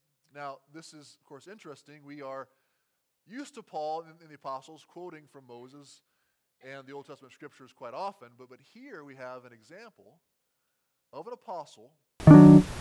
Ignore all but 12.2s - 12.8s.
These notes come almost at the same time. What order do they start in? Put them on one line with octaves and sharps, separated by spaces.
D#3 D4 F#3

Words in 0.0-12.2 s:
Now, this is, of course, interesting. We are used to Paul and the apostles quoting from Moses and the Old Testament scriptures quite often, but, but here we have an example of an apostle